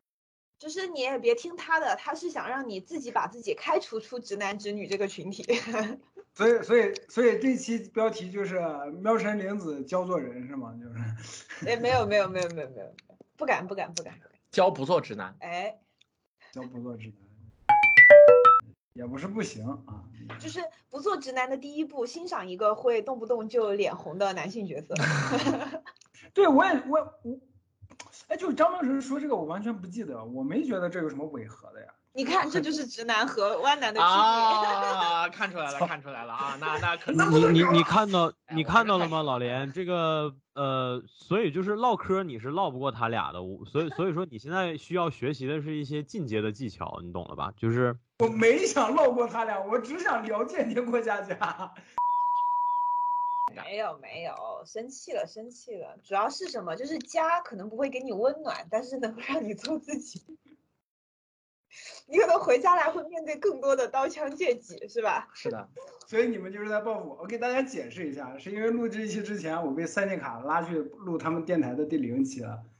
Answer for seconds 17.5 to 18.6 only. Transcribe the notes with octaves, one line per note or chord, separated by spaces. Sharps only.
G#5
D7
B6
D5
B4
E6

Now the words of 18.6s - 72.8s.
也不是不行啊。就是不做直男的第一步，欣赏一个会动不动就脸红的男性角色。对，我也我我，哎，就是张明成说这个，我完全不记得，我没觉得这有什么违和的呀。你看，这就是直男和弯男的区别啊！看出来了，看出来了啊！那那可能你你你看到你看到了吗，老连？这个呃，所以就是唠嗑，你是唠不过他俩的。所以所以说，你现在需要学习的是一些进阶的技巧，你懂了吧？就是我没想唠过他俩，我只想聊间谍过家家。没有没有，生气了生气了。主要是什么？就是家可能不会给你温暖，但是能够让你做自己。你可能回家来会面对更多的刀枪剑戟，是吧？是的，所以你们就是在报复。我我给大家解释一下，是因为录这一期之前，我被三剑卡拉去录他们电台的第零期了。